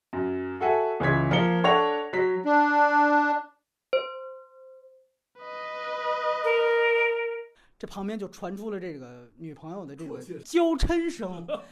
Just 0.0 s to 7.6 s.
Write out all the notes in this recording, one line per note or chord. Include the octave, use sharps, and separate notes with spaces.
F#2
F#4 A4 E5 F#5 G#5
C#2 E3 C#4 G#6 B6
F3 A#3 F4 A#4 C#7 G7
D4 A4 C#5 F#5 A#6 F7
F#3 B6
D4
C5
B4 D#5
A#4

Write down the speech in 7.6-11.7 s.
这旁边就传出了这个女朋友的这个娇嗔声，